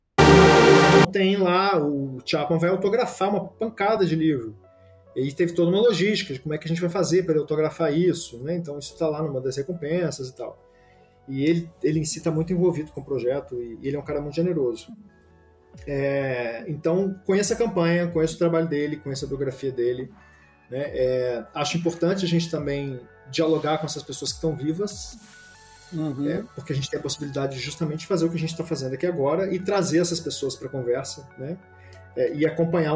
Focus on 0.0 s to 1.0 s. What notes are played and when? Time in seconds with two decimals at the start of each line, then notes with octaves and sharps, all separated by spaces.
0.18 D#2 D3 F3 G4 A#4